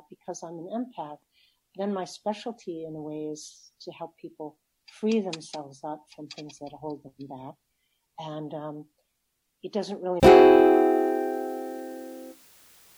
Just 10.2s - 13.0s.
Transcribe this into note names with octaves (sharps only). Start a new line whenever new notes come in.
C4 E4 F#4 G#4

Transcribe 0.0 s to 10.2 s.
because I'm an empath, then my specialty in a way is to help people free themselves up from things that hold them back. And um, it doesn't really